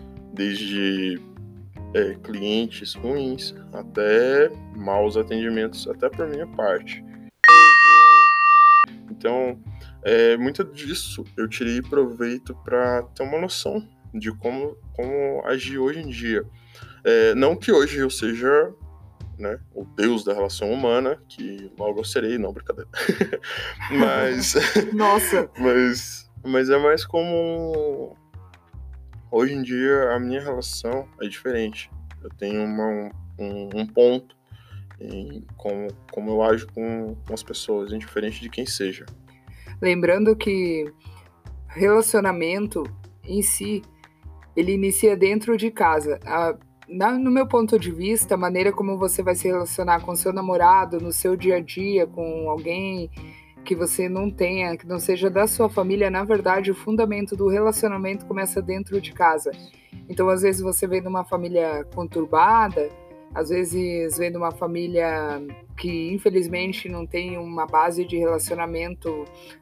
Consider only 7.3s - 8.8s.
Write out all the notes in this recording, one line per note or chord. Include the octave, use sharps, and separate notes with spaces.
D6 A#6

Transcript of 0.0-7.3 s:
desde é, clientes ruins, até maus atendimentos, até por minha parte.